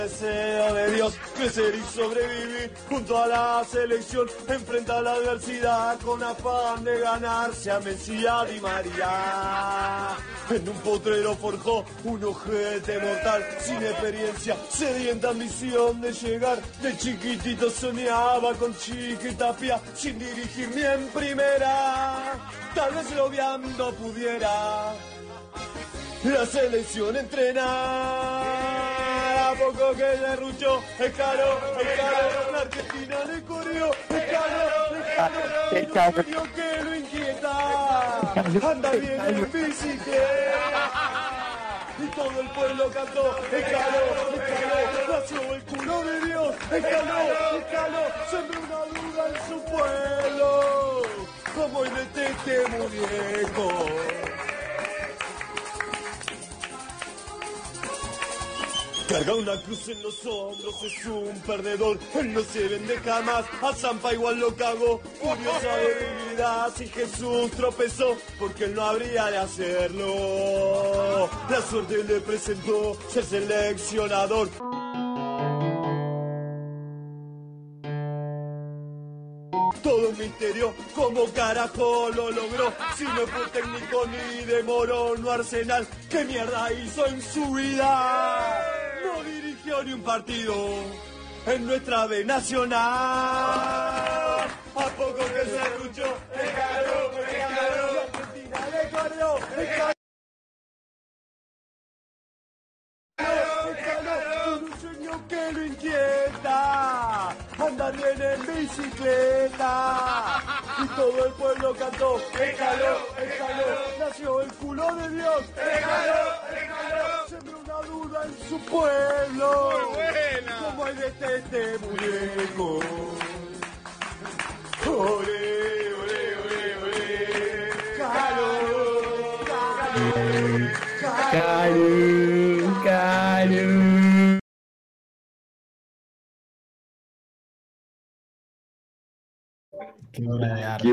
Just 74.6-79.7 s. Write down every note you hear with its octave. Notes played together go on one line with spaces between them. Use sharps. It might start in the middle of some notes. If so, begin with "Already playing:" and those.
Already playing: B3
C#4
B3
C#3
D3
E3
D3
D3
F#3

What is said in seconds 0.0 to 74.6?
deseo de Dios crecer y sobrevivir junto a la selección. Enfrenta la adversidad con afán de ganarse a Messi y María. En un potrero forjó un ojete mortal sin experiencia, sedienta ambición de llegar. De chiquitito soñaba con chiquitapia sin dirigir ni en primera. Tal vez lo viando pudiera la selección entrena. A poco que le ruchó, es caro, es caro, la Argentina le corrió, es caro, es caro, es que lo inquieta, anda bien en bicicleta. Y todo el pueblo cantó, es caro, es caro, nació el culo de Dios, es caro, es caro, sembró una duda en su pueblo, como el de este muñeco. Carga una cruz en los hombros, es un perdedor, él no se vende jamás, a Zampa igual lo cagó, curiosa debilidad, si Jesús tropezó, porque él no habría de hacerlo. La suerte le presentó ser seleccionador,